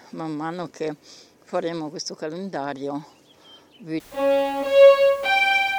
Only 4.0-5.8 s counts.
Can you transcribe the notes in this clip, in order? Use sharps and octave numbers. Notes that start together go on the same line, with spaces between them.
C#4
C#5
G5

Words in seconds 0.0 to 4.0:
Man mano che faremo questo calendario vi